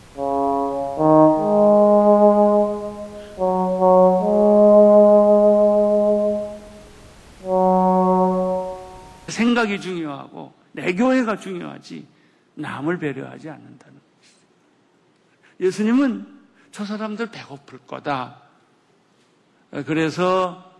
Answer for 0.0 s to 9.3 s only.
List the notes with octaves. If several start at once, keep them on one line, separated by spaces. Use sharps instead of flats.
C#3
D#3
G#3
F#3
F#3
G#3
F#3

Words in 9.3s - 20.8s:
생각이 중요하고 내 교회가 중요하지 남을 배려하지 않는다는 것이죠. 예수님은 저 사람들 배고플 거다. 그래서